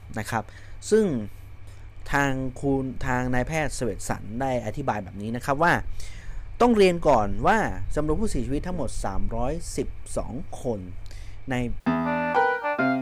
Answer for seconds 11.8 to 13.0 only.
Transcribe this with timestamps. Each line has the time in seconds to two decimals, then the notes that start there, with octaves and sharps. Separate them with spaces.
11.86 E2
12.06 D4
12.34 A#4 B4 G5
12.63 D4
12.79 C3 F5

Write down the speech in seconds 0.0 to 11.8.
นะครับซึ่งทางคุณทางนายแพทย์สเวตสันได้อธิบายแบบนี้นะครับว่าต้องเรียนก่อนว่าจำนวนผู้เสียชีวิตทั้งหมด 312 คน ใน